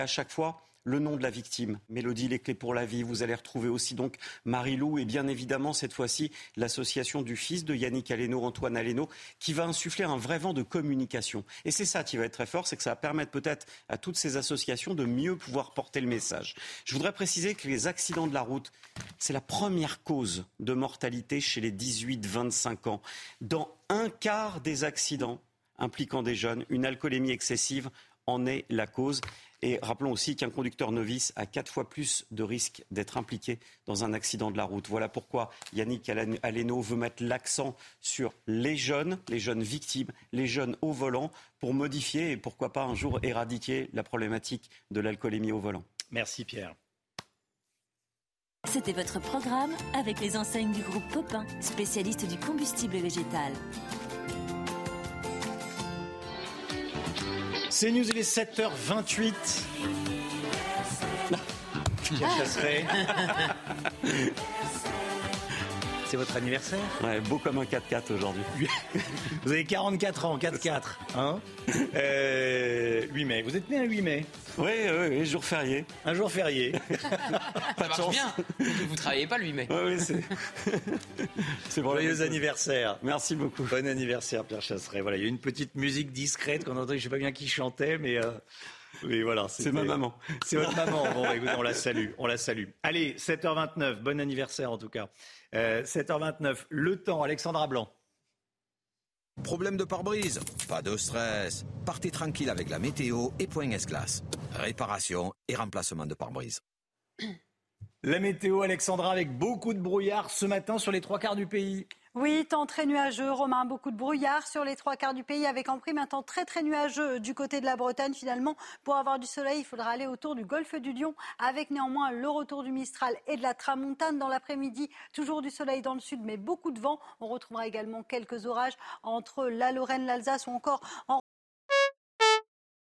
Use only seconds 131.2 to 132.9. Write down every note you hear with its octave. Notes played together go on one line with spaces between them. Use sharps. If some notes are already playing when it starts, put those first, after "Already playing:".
C#5
A4